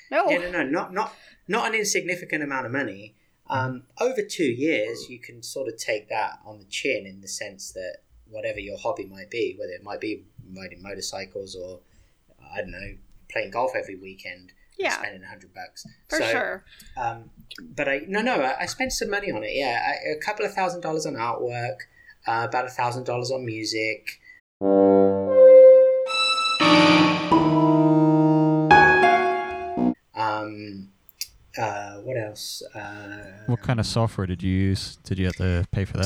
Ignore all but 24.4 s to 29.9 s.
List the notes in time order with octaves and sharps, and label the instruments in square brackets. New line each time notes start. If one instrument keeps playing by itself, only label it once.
[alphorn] G2
C5
[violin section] E6
[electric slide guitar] F3 D4 D#4 [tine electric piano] D5 C#6 D#6 [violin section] D7
[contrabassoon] D#3 [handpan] E4 [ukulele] B5
[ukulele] F#4 [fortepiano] G#5
[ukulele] F#4 F5
[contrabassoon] B1